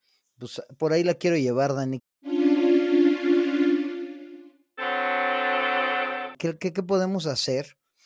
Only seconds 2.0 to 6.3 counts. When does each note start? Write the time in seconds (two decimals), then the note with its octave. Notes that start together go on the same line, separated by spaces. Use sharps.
2.22 C#4 D4 F4
4.78 D3 F#3 C4 A4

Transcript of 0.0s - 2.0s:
pues por ahí la quiero llevar, Dani.